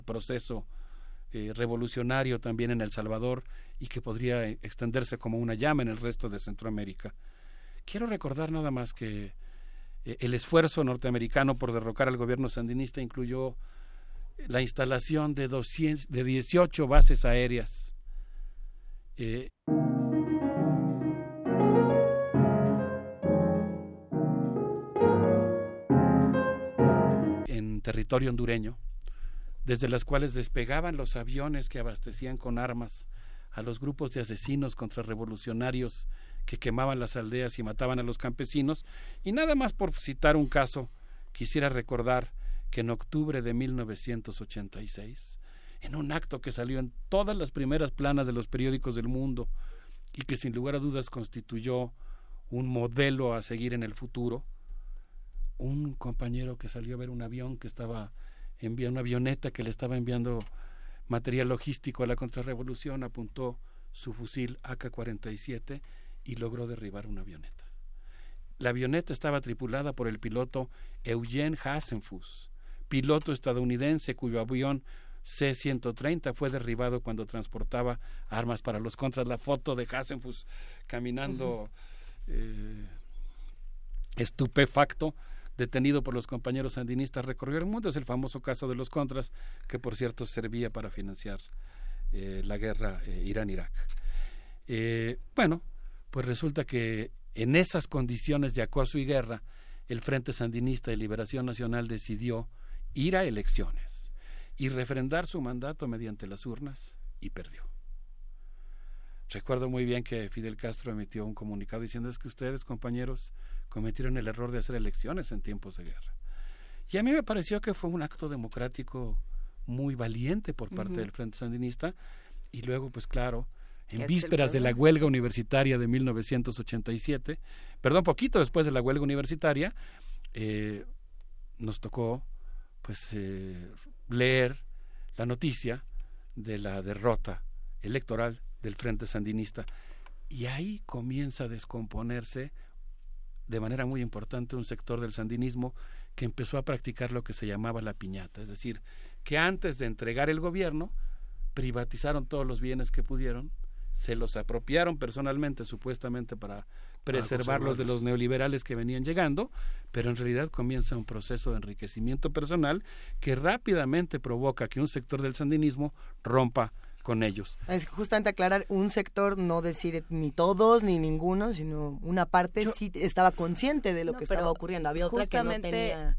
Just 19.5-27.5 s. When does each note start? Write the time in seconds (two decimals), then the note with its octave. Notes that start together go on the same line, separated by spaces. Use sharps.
19.67 C3 D#3 A#3 D#4
20.12 D#4
20.27 D#4
20.41 C#4
20.56 C3 D#3 F#3
21.01 D#4
21.45 C3 F#3 A#3 F#4
21.60 G#4
21.75 A#4
21.90 C#5
22.34 F#2 C#3 G#3
22.78 C5
23.22 F2 D#3 G#3 C4 C#5
24.11 C3 D#3 F#3 A#3
24.56 G#4
24.96 G#4
25.00 G#2 F3 A#3 A#4
25.23 C#5
25.90 F2 C#3 G#3 C4
26.34 C5
26.78 F#2 C#3 G#3 C4 A#4
27.22 D#4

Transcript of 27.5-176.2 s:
en territorio hondureño, desde las cuales despegaban los aviones que abastecían con armas a los grupos de asesinos contrarrevolucionarios que quemaban las aldeas y mataban a los campesinos. Y nada más por citar un caso, quisiera recordar que en octubre de 1986 en un acto que salió en todas las primeras planas de los periódicos del mundo y que sin lugar a dudas constituyó un modelo a seguir en el futuro, un compañero que salió a ver un avión que estaba enviando una avioneta que le estaba enviando material logístico a la contrarrevolución, apuntó su fusil AK-47 y logró derribar una avioneta. La avioneta estaba tripulada por el piloto Eugene Hasenfuss, piloto estadounidense cuyo avión C-130 fue derribado cuando transportaba armas para los contras. La foto de Hasenfuss caminando eh, estupefacto, detenido por los compañeros sandinistas, recorrió el mundo. Es el famoso caso de los contras, que por cierto servía para financiar eh, la guerra eh, Irán-Irak. bueno, pues resulta que en esas condiciones de acoso y guerra, el Frente Sandinista de Liberación Nacional decidió ir a elecciones y refrendar su mandato mediante las urnas y perdió. Recuerdo muy bien que Fidel Castro emitió un comunicado diciendo es que ustedes, compañeros, cometieron el error de hacer elecciones en tiempos de guerra. Y a mí me pareció que fue un acto democrático muy valiente por parte del Frente Sandinista y luego, pues claro, en vísperas de la huelga universitaria de 1987, perdón, poquito después de la huelga universitaria, eh, nos tocó pues eh, leer la noticia de la derrota electoral del Frente Sandinista. Y ahí comienza a descomponerse de manera muy importante un sector del sandinismo que empezó a practicar lo que se llamaba la piñata, es decir, que antes de entregar el gobierno privatizaron todos los bienes que pudieron, se los apropiaron personalmente supuestamente para preservarlos de los neoliberales que venían llegando, pero en realidad comienza un proceso de enriquecimiento personal que rápidamente provoca que un sector del sandinismo rompa con ellos. Es justamente aclarar, un sector, no decir ni todos ni ninguno, sino una parte sí estaba consciente de lo que estaba ocurriendo. Había otra que no tenía...